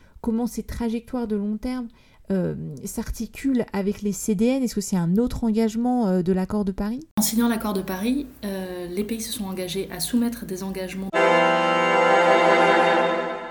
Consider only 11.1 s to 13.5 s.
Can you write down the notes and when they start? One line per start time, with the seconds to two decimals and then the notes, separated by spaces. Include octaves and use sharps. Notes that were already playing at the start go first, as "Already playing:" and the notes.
11.14 F3 G3 B3 E4 G4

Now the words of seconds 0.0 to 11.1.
comment ces trajectoires de long terme euh, s'articule avec les CDN Est-ce que c'est un autre engagement euh, de l'accord de Paris? En signant l'accord de Paris, euh, les pays se sont engagés à soumettre des engagements